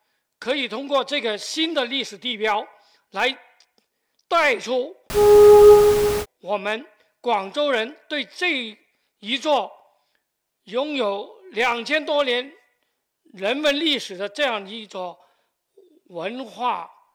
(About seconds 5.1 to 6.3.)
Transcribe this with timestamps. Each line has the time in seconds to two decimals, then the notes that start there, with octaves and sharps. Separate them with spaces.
5.14 G#4